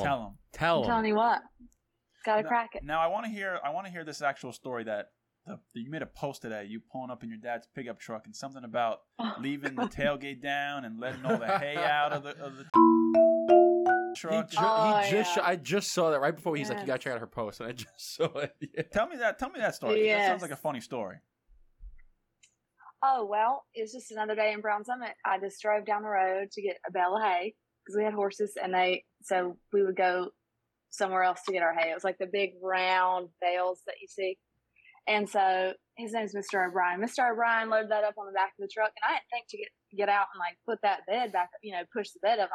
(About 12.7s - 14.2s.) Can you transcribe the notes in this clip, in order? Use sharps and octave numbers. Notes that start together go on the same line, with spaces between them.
A#3 E4 B5 C6
E5
F4 D#5 F5
F#5 F#6